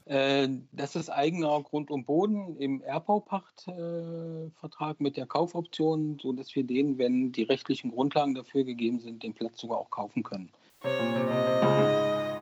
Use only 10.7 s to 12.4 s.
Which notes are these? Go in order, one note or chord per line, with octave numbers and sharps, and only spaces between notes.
C3 C#5
A#2
C3
C3 D#5
C3
C#2 C#3
G#2 G#3